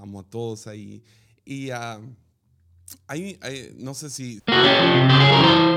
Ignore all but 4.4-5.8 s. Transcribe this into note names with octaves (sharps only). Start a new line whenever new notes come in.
A#3 F#4
C#4 G4
F3
C3
C#3 G4
F#2 G#4
A#4
E3 C5